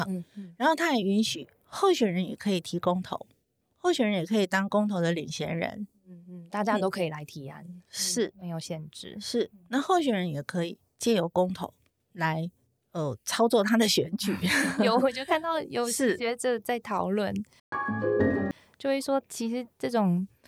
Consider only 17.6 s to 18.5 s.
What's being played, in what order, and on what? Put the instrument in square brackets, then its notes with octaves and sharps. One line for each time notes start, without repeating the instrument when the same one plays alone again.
[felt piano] G#5 C#6 D6 G#6
A2
F4 G#4 B4 C5
F#1 C3 A3 D4 G4 A#6
G3 C#4 G4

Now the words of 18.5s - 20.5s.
就会说，其实这种